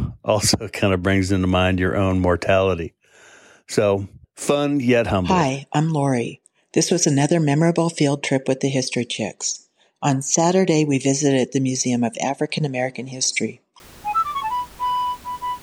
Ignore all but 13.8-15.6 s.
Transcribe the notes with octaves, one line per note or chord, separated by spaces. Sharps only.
G#5
E6
D6
C#6
A5
B5
B5
B5
B5